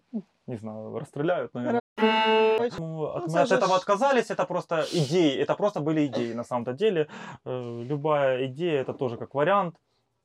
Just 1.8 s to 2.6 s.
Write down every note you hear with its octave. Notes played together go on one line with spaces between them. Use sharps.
A3